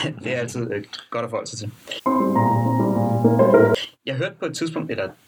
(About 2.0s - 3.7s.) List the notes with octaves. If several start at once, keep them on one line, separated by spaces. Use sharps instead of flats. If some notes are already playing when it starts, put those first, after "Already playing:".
C4 C6
G3
A#2 A#5
A#2
C4
G3
A#2
A#2
A#3
G3 C5
A2 A#4